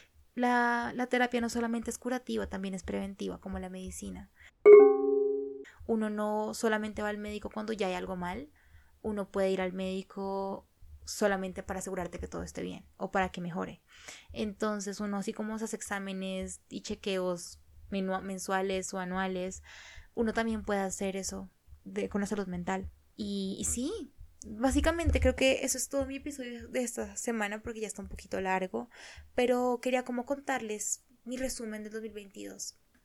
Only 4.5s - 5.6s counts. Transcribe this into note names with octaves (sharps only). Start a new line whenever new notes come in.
G#4
G4
C#4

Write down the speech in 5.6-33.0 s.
Uno no solamente va al médico cuando ya hay algo mal, uno puede ir al médico solamente para asegurarte que todo esté bien o para que mejore. Entonces uno así como esos exámenes y chequeos mensuales o anuales, uno también puede hacer eso de, con la salud mental. Y, y sí, básicamente creo que eso es todo mi episodio de esta semana porque ya está un poquito largo, pero quería como contarles mi resumen del 2022.